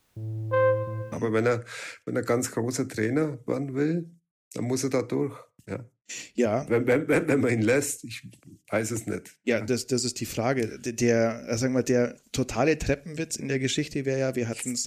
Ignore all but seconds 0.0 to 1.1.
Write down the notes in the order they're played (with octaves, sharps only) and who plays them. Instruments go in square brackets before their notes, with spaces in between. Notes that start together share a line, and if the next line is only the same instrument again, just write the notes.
[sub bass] A2
[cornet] C5
[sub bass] A2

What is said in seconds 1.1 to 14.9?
Aber wenn er, wenn er ganz großer Trainer werden will, dann muss er da durch. Ja. Ja. Wenn, wenn, wenn man ihn lässt, ich weiß es nicht. Ja, das, das ist die Frage. Der, äh, sagen wir, der totale Treppenwitz in der Geschichte wäre ja, wir hatten es